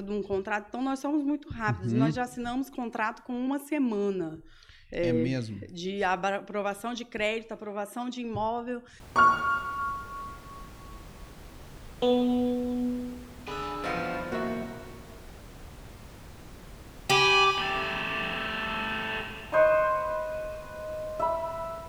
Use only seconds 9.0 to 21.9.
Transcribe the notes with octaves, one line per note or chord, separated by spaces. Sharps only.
C#6 F6
B3
D3 G#4 G#5 B5 E6
B1 E2 B2 F3 B3 C5 F6 A6
A#3 F#4 E5
G4 G#5 B5 D6
A3 G4
B4 C5 D#5 C#6
E5 B5